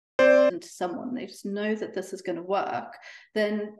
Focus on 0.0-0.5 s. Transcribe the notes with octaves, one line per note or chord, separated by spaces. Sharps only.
C4 C5 D5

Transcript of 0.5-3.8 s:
into someone, they just know that this is going to work, then